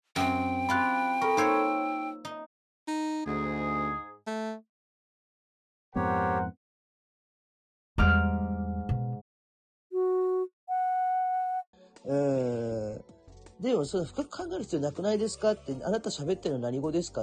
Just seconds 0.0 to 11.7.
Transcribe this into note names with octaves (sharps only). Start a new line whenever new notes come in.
F#2 C4 G5
C4 F4 G4 B5 F#6
A4 A#4 B5 C#6
A#3 D#4 C5 C#5 E6
D#4
D#4
D2 G#2 G#4
A3
F2 G#2 B3 G4 A#4 C5 C#5 F#5
E2 G#2 G3 D6 F6
B2
F#4
F#5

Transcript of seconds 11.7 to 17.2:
うーん。でも、それ深く考える必要なくないですか？って、あなた喋ってるの何語ですか？